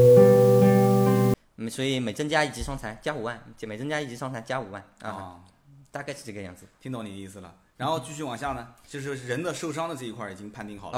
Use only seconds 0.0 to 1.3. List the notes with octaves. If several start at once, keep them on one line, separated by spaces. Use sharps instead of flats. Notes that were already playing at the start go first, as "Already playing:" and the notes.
Already playing: B2
G3
G3
C4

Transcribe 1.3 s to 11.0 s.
嗯，所以每增加一级伤残加五万，每增加一级伤残加五万啊，啊，大概是这个样子。听懂你的意思了。然后继续往下呢，就是人的受伤的这一块儿已经判定好了。